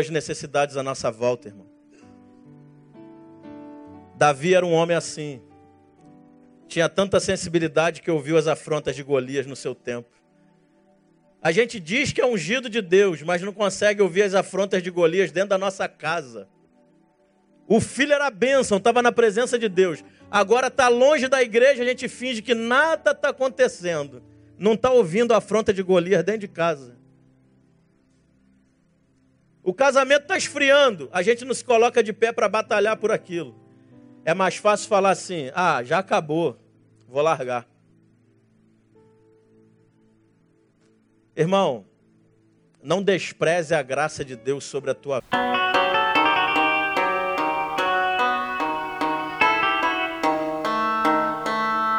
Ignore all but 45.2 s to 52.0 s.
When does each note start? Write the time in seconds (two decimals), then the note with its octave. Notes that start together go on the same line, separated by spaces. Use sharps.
45.33 F#3 B3
45.54 F#4
45.74 F#3 G4
45.94 A4
46.15 D#3 A4
46.25 G4
46.36 F#4
46.48 G4
46.56 D#3
46.97 F#3
47.38 D#3
47.78 F#3 F#4
48.19 B3
48.60 D#3
49.01 D#3
49.41 E4 A4
49.63 G4
49.83 E4 F#4
50.23 D#3
50.65 A3
51.05 D#3
51.46 A3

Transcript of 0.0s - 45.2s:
às necessidades à nossa volta, irmão. Davi era um homem assim. Tinha tanta sensibilidade que ouviu as afrontas de Golias no seu tempo. A gente diz que é ungido de Deus, mas não consegue ouvir as afrontas de Golias dentro da nossa casa. O filho era bênção, estava na presença de Deus. Agora está longe da igreja, a gente finge que nada está acontecendo. Não está ouvindo a afronta de Golias dentro de casa. O casamento está esfriando, a gente não se coloca de pé para batalhar por aquilo. É mais fácil falar assim: ah, já acabou, vou largar. Irmão, não despreze a graça de Deus sobre a tua